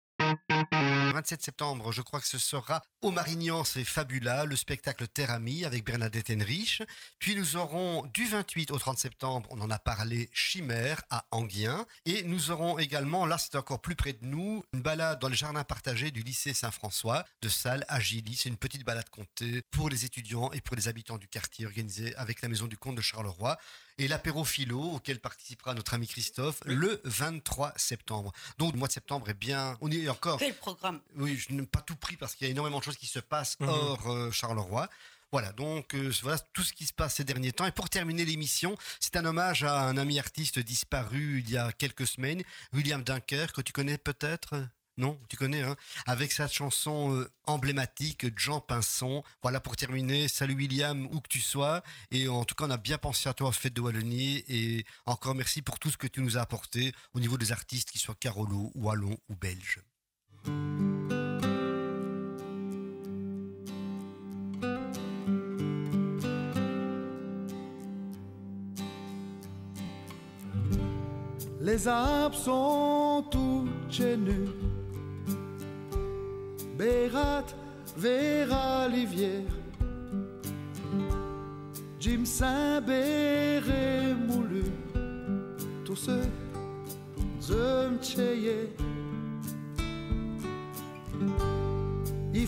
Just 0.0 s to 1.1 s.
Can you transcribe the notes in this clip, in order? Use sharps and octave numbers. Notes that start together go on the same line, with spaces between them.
D#3
D#3
D#3
C#3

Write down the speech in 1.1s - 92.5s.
27 septembre, je crois que ce sera au Marignan, c'est Fabula, le spectacle Terre Amie avec Bernadette Henrich. Puis nous aurons du 28 au 30 septembre, on en a parlé, Chimère à Anguien. Et nous aurons également, là c'est encore plus près de nous, une balade dans les jardins partagés du lycée Saint-François de Salles à Gilly. C'est une petite balade comptée pour les étudiants et pour les habitants du quartier organisée avec la Maison du Comte de Charleroi. Et l'apéro philo auquel participera notre ami Christophe le 23 septembre. Donc le mois de septembre est bien, on y est encore. Quel programme? Oui, je n'ai pas tout pris parce qu'il y a énormément de choses qui se passent Mhm. hors euh, Charleroi. Voilà, donc euh, voilà tout ce qui se passe ces derniers temps. Et pour terminer l'émission, c'est un hommage à un ami artiste disparu il y a quelques semaines, William Dunker, que tu connais peut-être? Non, tu connais, hein Avec sa chanson euh, emblématique, Jean Pinson. Voilà pour terminer. Salut William, où que tu sois. Et en tout cas, on a bien pensé à toi, fête de Wallonie. Et encore merci pour tout ce que tu nous as apporté au niveau des artistes, qu'ils soient Carolo, Wallon ou Belges. Les arbres sont toutes Bérat vers Livière. Jim Saint-Béré moulu. Tous ceux tcheye. Il